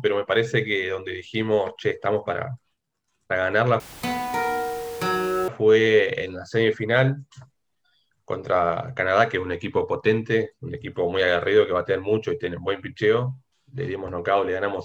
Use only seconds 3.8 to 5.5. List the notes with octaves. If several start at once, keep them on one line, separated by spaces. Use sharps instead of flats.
B3
A#4
F#3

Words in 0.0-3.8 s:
Pero me parece que donde dijimos, che, estamos para, ganarla